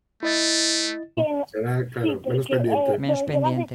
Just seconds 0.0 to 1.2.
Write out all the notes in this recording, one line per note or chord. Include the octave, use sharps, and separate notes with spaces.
A3 E4 D#5 A6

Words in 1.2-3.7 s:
Porque- Será, claro, sí, menos porque, pendiente. eh, Menos porque vas pendiente.